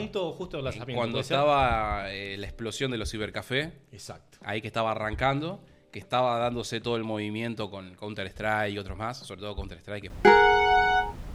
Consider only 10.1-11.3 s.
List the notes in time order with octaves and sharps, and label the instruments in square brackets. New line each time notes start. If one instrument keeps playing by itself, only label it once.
[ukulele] G#4 A#4 [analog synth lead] F#5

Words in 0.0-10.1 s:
punto justo lanzamiento, cuando estaba eh, la explosión de los cibercafés, Exacto. ahí que estaba arrancando, que estaba dándose todo el movimiento con Counter-Strike y otros más, sobre todo Counter-Strike, que